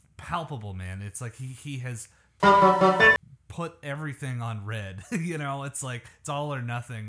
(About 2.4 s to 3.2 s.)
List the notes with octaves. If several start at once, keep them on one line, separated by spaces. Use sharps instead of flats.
G3 B5
F#3
F#3
A3 A6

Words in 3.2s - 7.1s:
put everything on red. you know, it's like it's all or nothing.